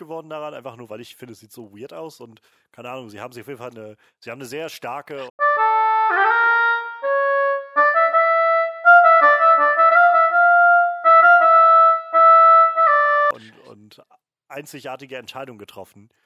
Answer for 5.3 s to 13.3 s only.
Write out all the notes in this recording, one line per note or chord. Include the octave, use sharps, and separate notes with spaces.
D5
A4
F4
G4
A4
A#4
C#5
D5
E5
E5
F5
E5
D5
E5
D5
E5
E5
F5
E5
F5
E5
F5
E5
E5
E5
D5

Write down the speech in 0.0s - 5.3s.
geworden daran, einfach nur, weil ich finde, es sieht so weird aus und keine Ahnung, sie haben sich auf jeden Fall eine, sie haben eine sehr starke